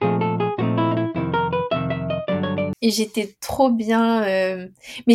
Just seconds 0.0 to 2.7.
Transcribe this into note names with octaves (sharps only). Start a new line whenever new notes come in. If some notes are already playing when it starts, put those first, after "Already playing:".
A#2 F3 A3 C4 D#4 G#4
A4
G#4
A#2 F3 A3 C4 D#4 F#4
E4
D#4
E4
F2 C3 D#3 E4
A#4
B4
F2 C3 D#3 E5
E5
D#5
G2 D3 F#3 D5
C#5
D5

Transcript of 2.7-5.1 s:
et j'étais trop bien. Euh, mais